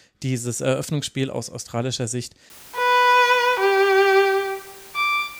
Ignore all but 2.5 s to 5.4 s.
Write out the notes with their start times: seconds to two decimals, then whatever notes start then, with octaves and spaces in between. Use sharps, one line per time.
2.77 B4
3.60 G4
4.95 D6